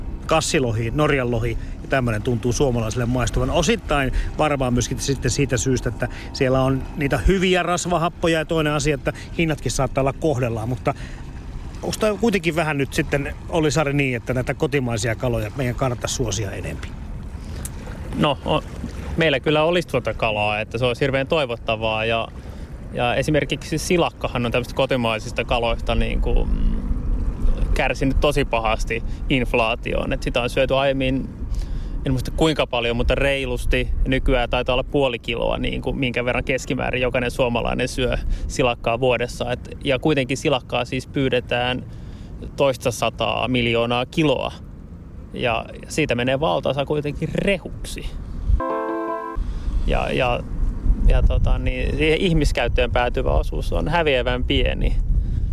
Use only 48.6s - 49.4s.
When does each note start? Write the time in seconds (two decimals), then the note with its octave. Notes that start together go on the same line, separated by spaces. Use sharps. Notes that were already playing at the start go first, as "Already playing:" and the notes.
Already playing: C4 E4 C5
48.70 A3
48.88 E4
49.07 E4